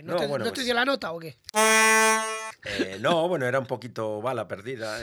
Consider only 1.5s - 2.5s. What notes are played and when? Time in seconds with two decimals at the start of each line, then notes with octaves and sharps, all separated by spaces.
1.56 A3